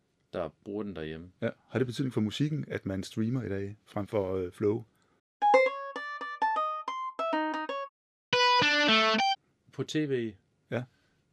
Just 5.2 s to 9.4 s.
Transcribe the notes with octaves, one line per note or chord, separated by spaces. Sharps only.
G#5
C5
C#5
D5
D5
A5
D#5
C6
E5
D#4
D#4
C#5
B4
D4
A3
G5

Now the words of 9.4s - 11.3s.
På tv, Ja.